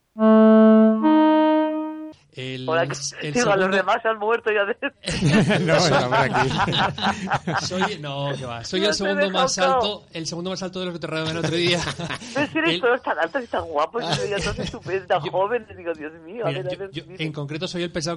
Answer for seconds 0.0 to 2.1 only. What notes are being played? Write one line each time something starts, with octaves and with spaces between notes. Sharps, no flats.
A3
D#4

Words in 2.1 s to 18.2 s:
El, Hola, que, el digo, a los segundo- demás han muerto ya de... no, estamos aquí. Soy, no, que va. Soy No el segundo más Cao. alto, el segundo más alto de los que te el otro día. Pero si eres El- todos tan altos y tan guapos, y ya todos estupendos, tan jóvenes, digo, Dios mío, a Mira, ver, a ver, yo en concreto soy el pesado